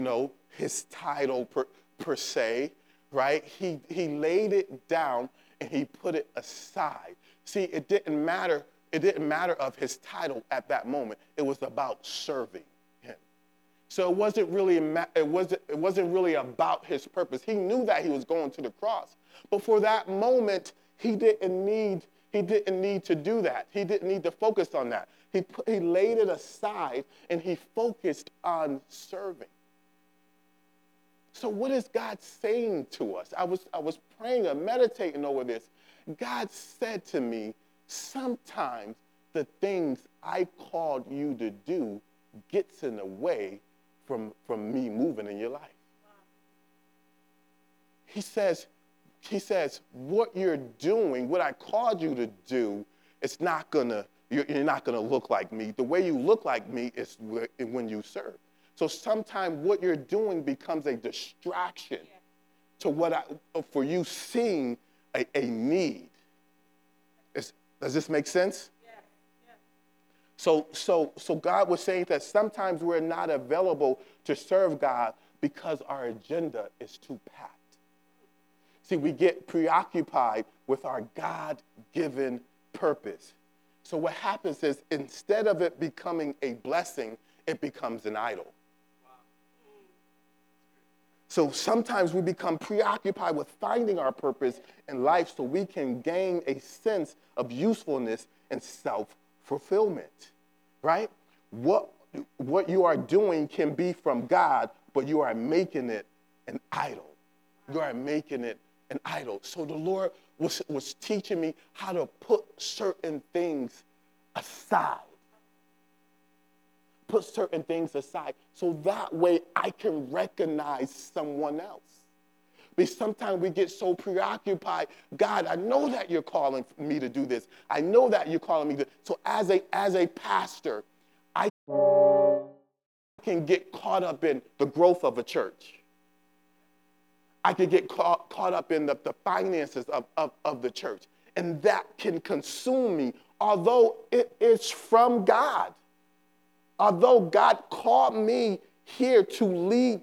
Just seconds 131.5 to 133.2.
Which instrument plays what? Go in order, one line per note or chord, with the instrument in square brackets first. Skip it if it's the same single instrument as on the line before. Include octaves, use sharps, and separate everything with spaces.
[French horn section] C#3 G3 C#4 D5